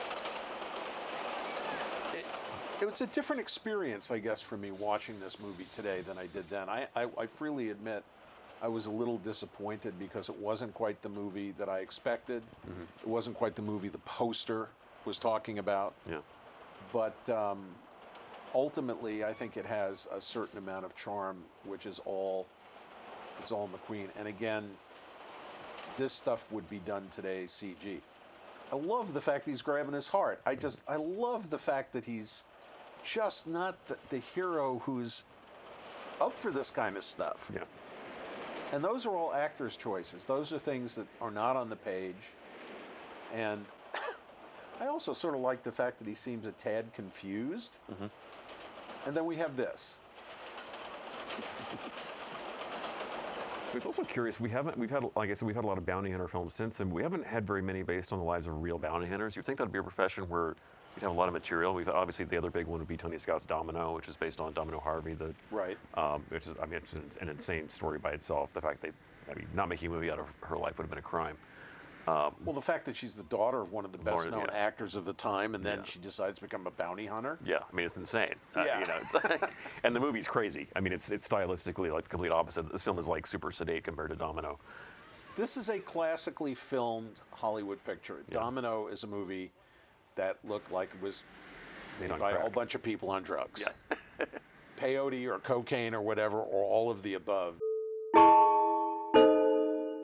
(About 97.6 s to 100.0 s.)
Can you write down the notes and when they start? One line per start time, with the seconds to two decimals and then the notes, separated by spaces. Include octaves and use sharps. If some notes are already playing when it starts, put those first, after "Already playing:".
Already playing: A4
98.14 E4 G#4 D#5 A5 C#6
99.14 D#4 A4 C5 D#5